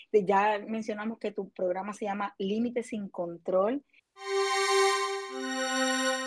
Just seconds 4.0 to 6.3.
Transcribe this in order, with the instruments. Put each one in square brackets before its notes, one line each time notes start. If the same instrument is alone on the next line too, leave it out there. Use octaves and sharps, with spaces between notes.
[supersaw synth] G4 C6 A#6 C#7
C4 F#6 A#6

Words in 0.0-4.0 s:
ya mencionamos que tu programa se llama Límites sin Control,